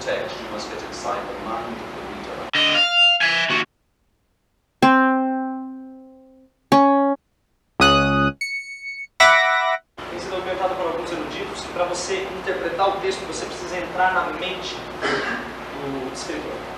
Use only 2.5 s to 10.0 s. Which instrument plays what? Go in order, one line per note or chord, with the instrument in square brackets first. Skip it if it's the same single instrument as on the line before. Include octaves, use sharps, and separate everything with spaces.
[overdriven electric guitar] D3 D#5
F5
E5 G#5
D#2 F#4
[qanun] C4
C#4
[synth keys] C#2 C#4 D#6 F#6
C#7
E5 F#5 B5 D6 A#6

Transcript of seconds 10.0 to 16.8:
Tem sido argumentado por alguns eruditos que para você interpretar o texto você precisa entrar na mente do escritor.